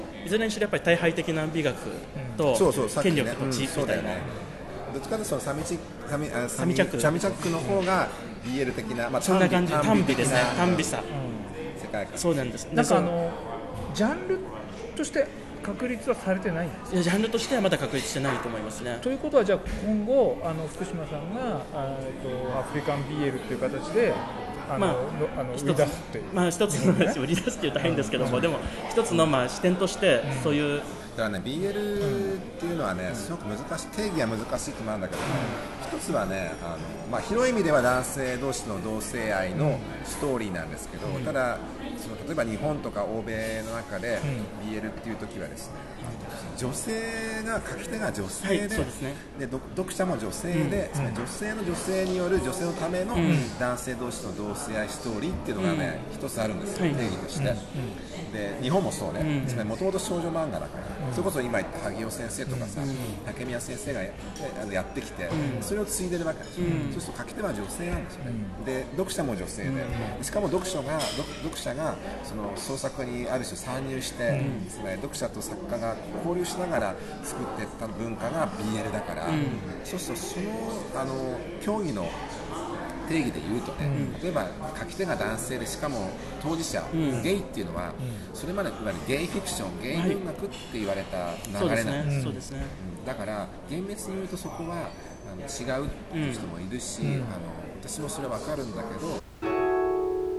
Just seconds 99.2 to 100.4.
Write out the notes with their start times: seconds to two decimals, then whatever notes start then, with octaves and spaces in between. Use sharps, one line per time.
99.42 E4 F#4 G#4 A4 C#5